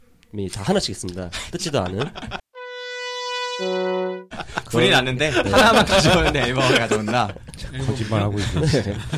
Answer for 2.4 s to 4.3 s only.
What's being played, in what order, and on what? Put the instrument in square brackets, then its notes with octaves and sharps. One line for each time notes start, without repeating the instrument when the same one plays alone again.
[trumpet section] B4
[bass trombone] F#3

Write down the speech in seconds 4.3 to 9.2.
불이 났는데 네. 하나만 가져오는데 앨범을 가져온다. 거짓말 하고 있어